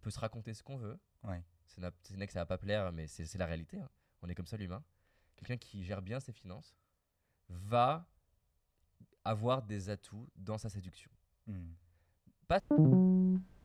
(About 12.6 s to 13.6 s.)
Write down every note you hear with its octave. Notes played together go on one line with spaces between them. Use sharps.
D4
D#3
C3
F#3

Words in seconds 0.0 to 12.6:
peut se raconter ce qu'on veut. Ouais. C'est que ça va pas plaire, mais c'est c'est la réalité. hein. On est comme ça, l'humain. Quelqu'un qui gère bien ses finances va avoir des atouts dans sa séduction. Hmm. Pas